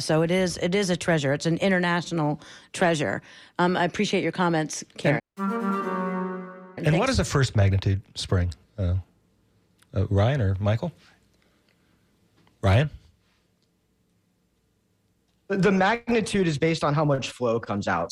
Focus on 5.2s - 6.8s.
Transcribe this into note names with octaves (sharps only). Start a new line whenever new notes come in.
G3
A#3
G3
G4
F#3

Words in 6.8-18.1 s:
And, and what is a first magnitude spring? Uh, uh, Ryan or Michael? Ryan? The magnitude is based on how much flow comes out.